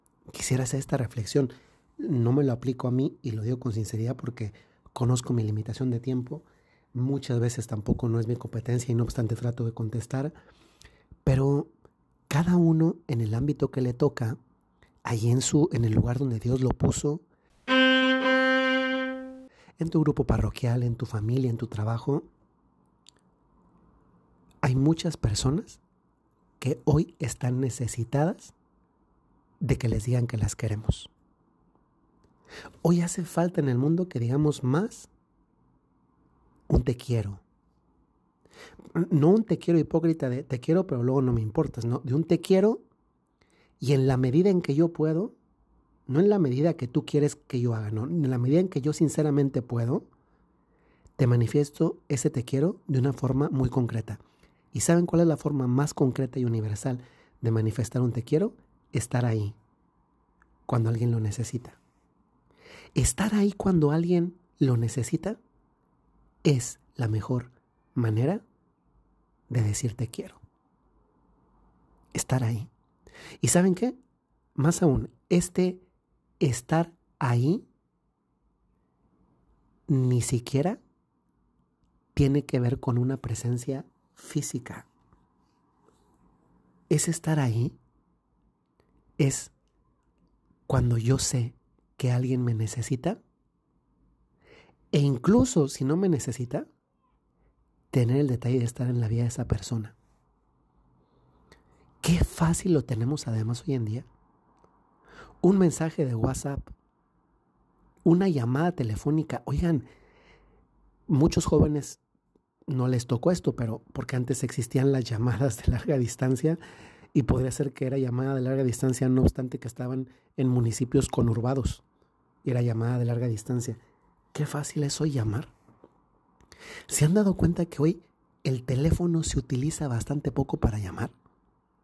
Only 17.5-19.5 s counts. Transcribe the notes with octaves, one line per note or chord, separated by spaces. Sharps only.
C4
C4